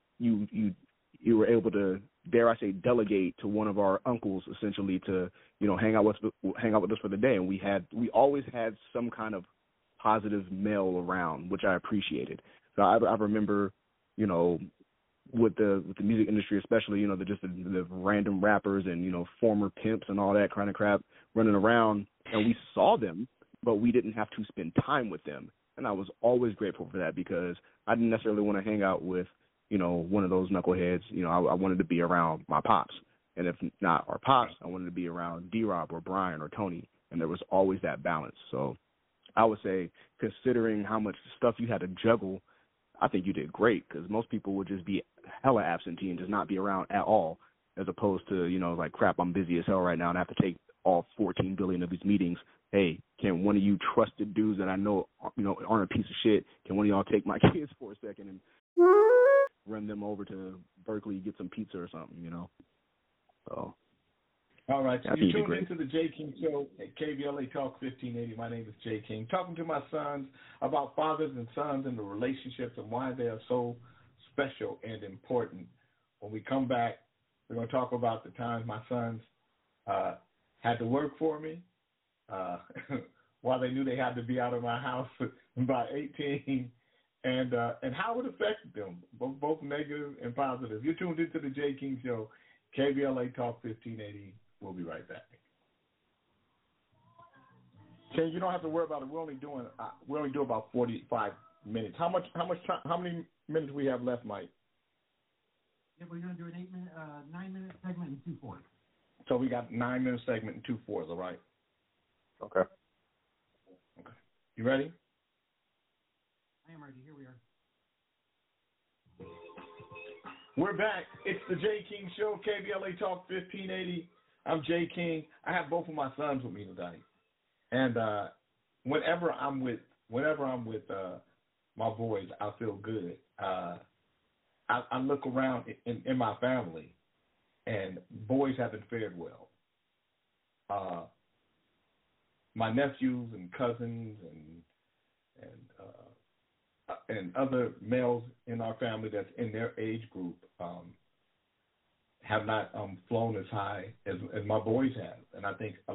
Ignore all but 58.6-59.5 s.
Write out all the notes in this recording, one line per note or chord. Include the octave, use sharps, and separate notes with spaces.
F4
F#4
G#4
A4
B4
C#5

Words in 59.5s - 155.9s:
run them over to Berkeley, get some pizza or something, you know. So. All right, so you tuned into the Jay King Show at KBLA Talk 1580. My name is Jay King, talking to my sons about fathers and sons and the relationships and why they are so special and important. When we come back, we're going to talk about the times my sons uh, had to work for me uh, while they knew they had to be out of my house by 18 and uh, and how it affected them, both, both negative and positive. You're tuned into the Jay King Show, KBLA Talk 1580. We'll be right back. Ken, you don't have to worry about it. We're only doing uh, we only do about 45 minutes. How much how much time, how many minutes we have left, Mike? Yeah, we're going to do an eight minute, uh, nine minute segment in two fours. So we got nine minute segment in two fours. All right. Okay. Okay. You ready? I am ready. Here we are. We're back. It's the Jay King Show, KBLA Talk 1580. I'm Jay King. I have both of my sons with me tonight, and uh, whenever I'm with whenever I'm with uh, my boys, I feel good. Uh, I, I look around in, in my family, and boys haven't fared well. Uh, my nephews and cousins and and uh, and other males in our family that's in their age group um, have not um, flown as high as, as my boys have, and I think a